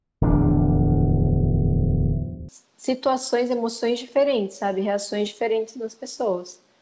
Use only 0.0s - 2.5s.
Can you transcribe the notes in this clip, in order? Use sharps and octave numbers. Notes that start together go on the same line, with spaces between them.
D1 E2 F3 D4